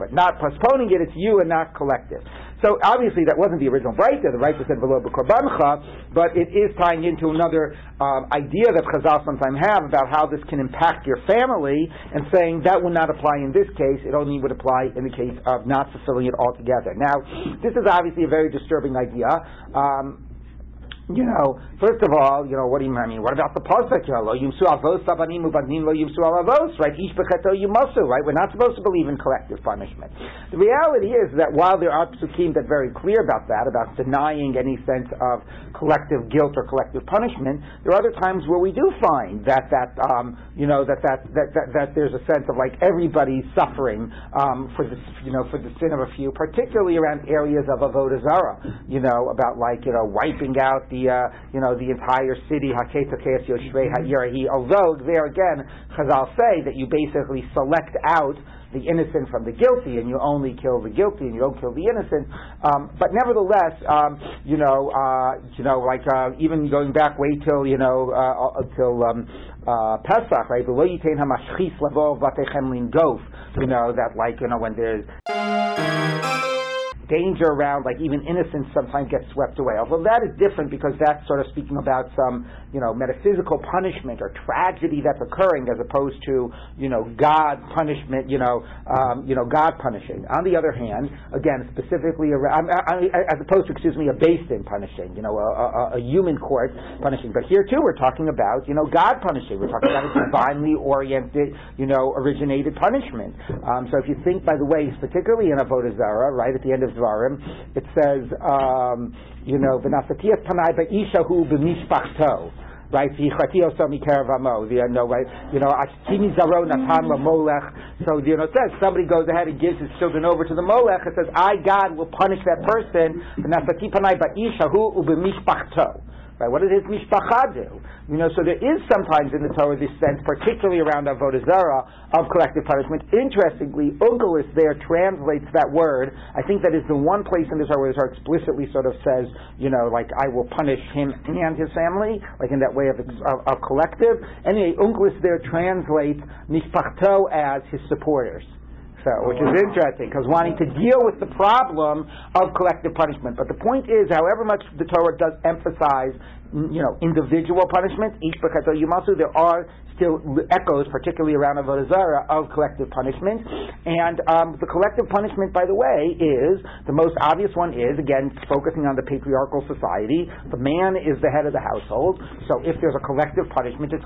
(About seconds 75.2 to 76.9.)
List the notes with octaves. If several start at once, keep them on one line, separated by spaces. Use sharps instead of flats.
G#3 F5
D#3 E3 G4 G#6
C4 G5 D6 E6 D#7
C5